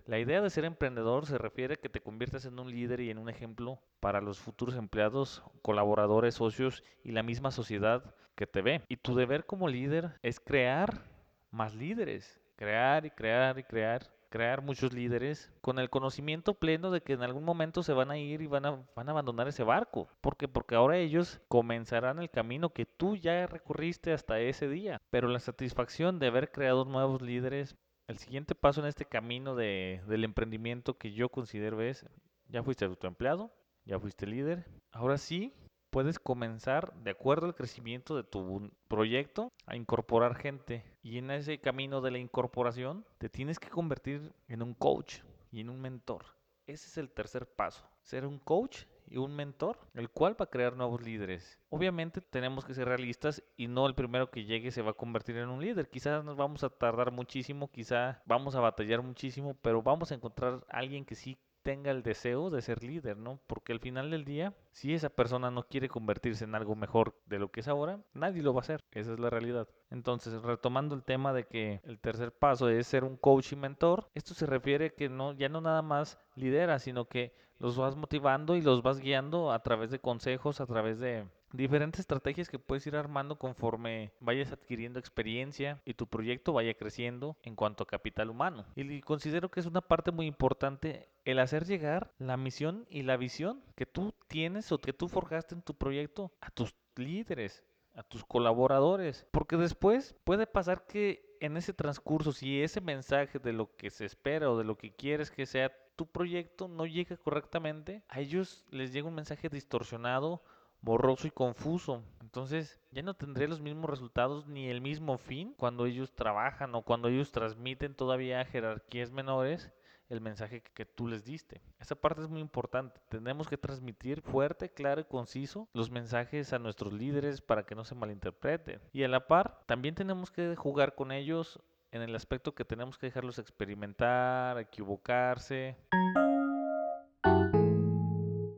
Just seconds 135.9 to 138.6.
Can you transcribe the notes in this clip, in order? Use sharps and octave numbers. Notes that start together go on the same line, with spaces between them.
F#3 A#5 G#6
C#4 D#5 F5
F#2 E4 F#4 G4 A5 F#6
G#2 E3 G#3 A3 G#4